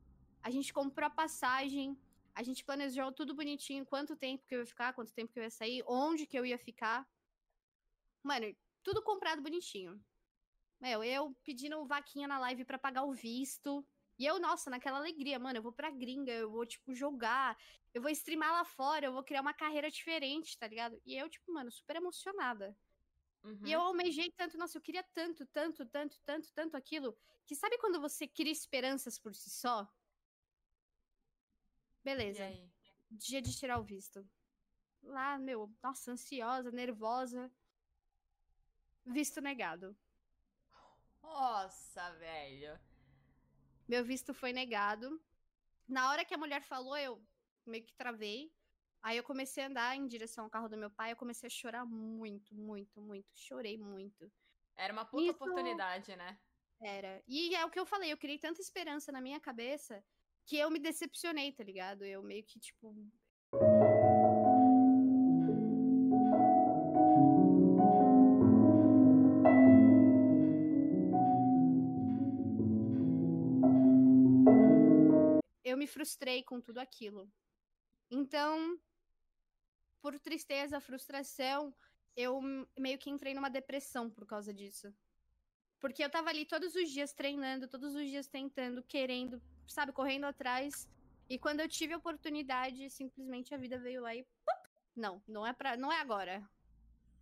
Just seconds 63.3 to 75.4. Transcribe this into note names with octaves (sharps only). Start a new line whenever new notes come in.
C#5
A2 D#5
A3 E5
A2 F#5
A3 E5
C4 F#5
C4
C4
C4
E3
A3
C4
C4
A3 F#5
D#4 E5
F#5
D#4
E5
D#3
D#4 F#5
C#3
F#3
F#3
G#3 F#5
C4
C4
A2
D#4
C4
D#3
C4
C4 E5
A2
D#4
D#4
D#3
D#3
C#4
F#3
C3 F#5
C3
E3
C3
A2
C#4
A2
A2
C3
E3
E3
C3
C3 E5
C3
C3
C3
A3 E5
D#3
D#3
D#4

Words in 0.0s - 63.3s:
A gente comprou a passagem, a gente planejou tudo bonitinho, quanto tempo que eu ia ficar, quanto tempo que eu ia sair, onde que eu ia ficar. Mano, tudo comprado bonitinho. Meu, eu pedindo vaquinha na live para pagar o visto. E eu, nossa, naquela alegria, mano, eu vou pra gringa, eu vou, tipo, jogar, eu vou streamar lá fora, eu vou criar uma carreira diferente, tá ligado? E eu, tipo, mano, super emocionada. Uhum. E eu almejei tanto, nossa, eu queria tanto, tanto, tanto, tanto, tanto aquilo, que sabe quando você cria esperanças por si só? Beleza. Dia de tirar o visto. Lá, meu, nossa, ansiosa, nervosa. Visto negado. Nossa, velho. Meu visto foi negado. Na hora que a mulher falou, eu meio que travei. Aí eu comecei a andar em direção ao carro do meu pai, eu comecei a chorar muito, muito, muito. Chorei muito. Era uma puta Isso... oportunidade, né? Era. E é o que eu falei, eu criei tanta esperança na minha cabeça que eu me decepcionei, tá ligado? Eu meio que, tipo,